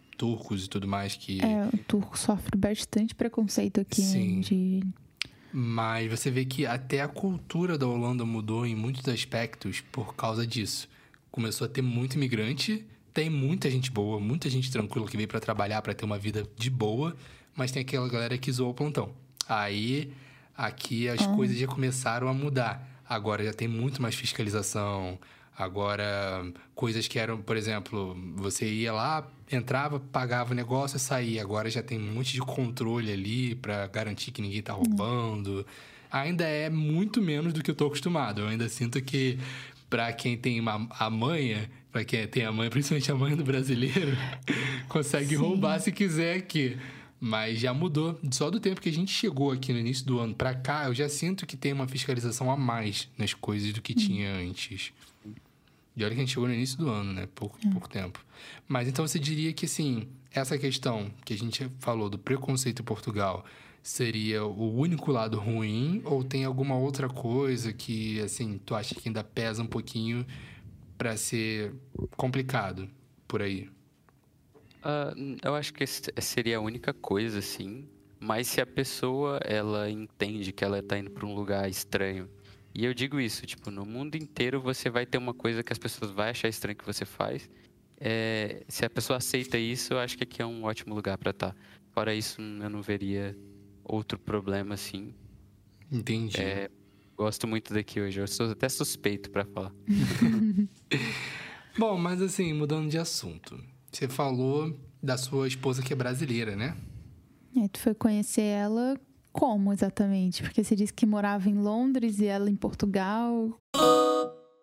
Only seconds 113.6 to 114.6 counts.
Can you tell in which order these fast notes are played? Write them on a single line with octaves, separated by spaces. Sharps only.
C#4 D#4 B3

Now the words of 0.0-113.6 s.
turcos e tudo mais, que... É, o turco sofre bastante preconceito aqui, Sim. né? De... Mas você vê que até a cultura da Holanda mudou em muitos aspectos por causa disso. Começou a ter muito imigrante, tem muita gente boa, muita gente tranquila que veio pra trabalhar, pra ter uma vida de boa, mas tem aquela galera que zoa o plantão. Aí, aqui as coisas já começaram a mudar. Agora já tem muito mais fiscalização. Agora, coisas que eram, por exemplo, você ia lá, entrava, pagava o negócio e saía. Agora já tem um monte de controle ali pra garantir que ninguém tá roubando. Ainda é muito menos do que eu tô acostumado. Eu ainda sinto que pra quem tem uma, a manha, pra quem tem a manha, principalmente a manha do brasileiro, consegue roubar se quiser aqui. Mas já mudou. Só do tempo que a gente chegou aqui no início do ano pra cá, eu já sinto que tem uma fiscalização a mais nas coisas do que tinha antes. E olha que a gente chegou no início do ano, né? Pouco, pouco tempo. Mas então você diria que, assim, essa questão que a gente falou do preconceito em Portugal seria o único lado ruim? Ou tem alguma outra coisa que, assim, tu acha que ainda pesa um pouquinho pra ser complicado por aí? Ah, eu acho que seria a única coisa, assim. Mas se a pessoa, ela entende que ela tá indo pra um lugar estranho. E eu digo isso, tipo, no mundo inteiro você vai ter uma coisa que as pessoas vão achar estranho que você faz. É, se a pessoa aceita isso, eu acho que aqui é um ótimo lugar pra estar. Fora isso, eu não veria outro problema, assim. Entendi. É, gosto muito daqui hoje. Eu sou até suspeito pra falar. Bom, mas assim, mudando de assunto. Você falou da sua esposa que é brasileira, né? Aí tu foi conhecer ela como exatamente? Porque você disse que morava em Londres e ela em Portugal.